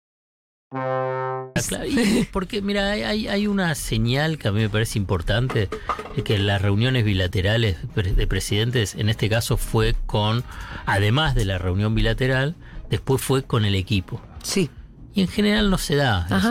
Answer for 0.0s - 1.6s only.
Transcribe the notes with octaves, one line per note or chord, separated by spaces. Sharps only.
C3